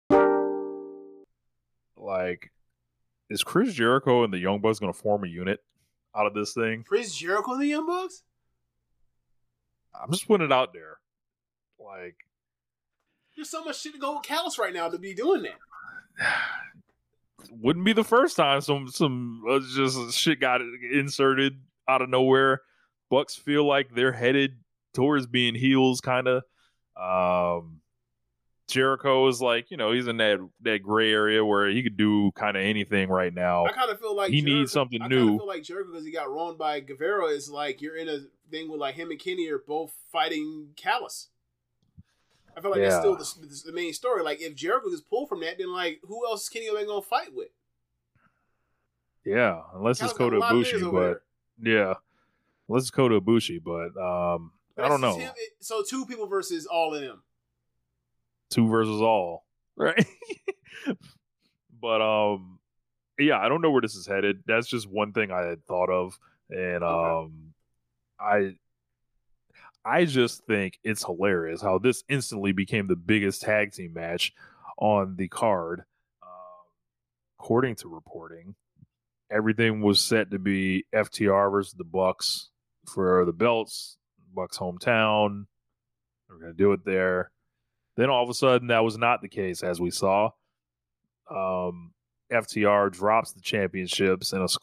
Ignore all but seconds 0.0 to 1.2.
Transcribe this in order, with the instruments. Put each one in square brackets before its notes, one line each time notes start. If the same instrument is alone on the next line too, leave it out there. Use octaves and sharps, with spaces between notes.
[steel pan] D4 G4 A#4